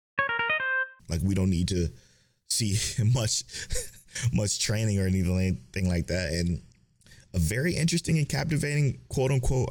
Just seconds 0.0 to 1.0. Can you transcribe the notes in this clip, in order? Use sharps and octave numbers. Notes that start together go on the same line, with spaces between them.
C#5
A#4
A#4
D#5
C5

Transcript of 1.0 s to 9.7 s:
Like we don't need to see much much training or anything, like that. And a very interesting and captivating quote unquote.